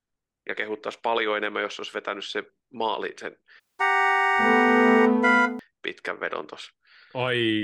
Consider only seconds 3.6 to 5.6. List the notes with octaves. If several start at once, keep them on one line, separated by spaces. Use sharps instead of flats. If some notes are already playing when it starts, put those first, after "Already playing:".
G4 F#5 A#5
A3 B3
B4 F5 B5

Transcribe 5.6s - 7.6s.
pitkän vedon tuossa. Ai,